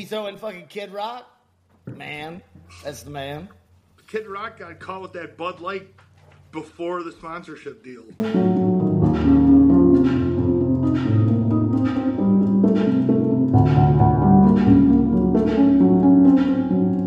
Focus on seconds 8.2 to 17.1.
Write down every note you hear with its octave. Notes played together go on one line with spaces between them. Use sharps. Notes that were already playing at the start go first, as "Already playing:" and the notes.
Already playing: A3
F#3
F#3
D#3
D#2
C#3
C#3
F3
C3
F2
F2
C3
D#4
A2
A#3
D#4
C4
C4
G3
G3
A3
C3
A3
C3
D2
D2
D2
G3
A#3
C#2
A#3
F#3
A3
C#4
F#3
C#4
C4
C4
F#3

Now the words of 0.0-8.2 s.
you throw in fucking Kid Rock, man, that's the man, Kid Rock got caught with that Bud Light before the sponsorship deal.